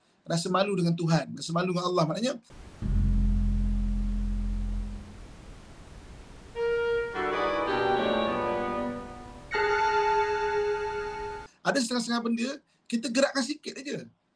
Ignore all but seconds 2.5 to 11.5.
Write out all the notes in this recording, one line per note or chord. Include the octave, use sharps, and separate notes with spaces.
F1 G#3
A#4
D3 G3 E4 F#4
D#4 E4 F#4 G#4 B4 D5
B2 A#3 C#4 D4 G4
A2 F3 F#3 G#3 C#5 D5
G2 A#2 G3 B3
G#4 A5 F6 F#6 A#6 C#7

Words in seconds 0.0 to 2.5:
rasa malu dengan Tuhan, rasa malu dengan Allah. Maknanya